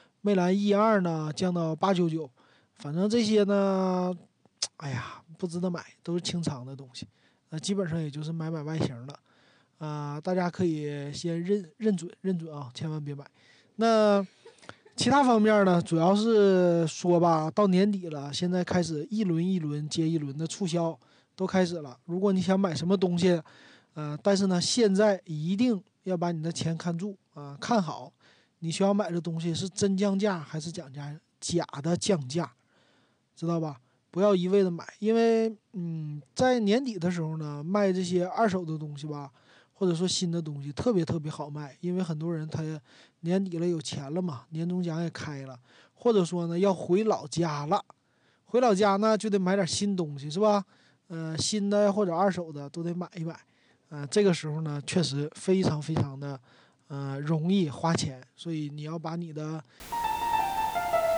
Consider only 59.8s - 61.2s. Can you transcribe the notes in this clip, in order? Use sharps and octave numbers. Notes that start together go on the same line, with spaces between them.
A#5
A5
A#5
A5
G5
A5
F5
E5